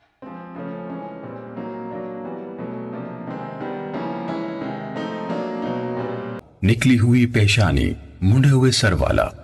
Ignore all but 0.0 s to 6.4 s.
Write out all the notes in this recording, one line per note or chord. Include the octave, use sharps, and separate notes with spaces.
F3 G#3 C4
C#3 F3 A3 C#4
E3 G#3 C#4
A#2 G3 C4
F#3 A#3 D#4
F#3 A#3 D4
E3 G3 B3
B2 F#3 A3
C3 F3 A#3 D4
C3 D#3 G#3 C4
D#3 G3 B3
C#3 F3 A#3 C#4 E4
E3 G#3 C#4 E4
C3 D#3 G#3
F3 A3 C4 D#4
F#3 A#3 D4
B2 F#3 A#3 D#4
A#2 G3 C4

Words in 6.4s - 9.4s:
نکلی ہوئی پیشانی، منڈے ہوئے سر والا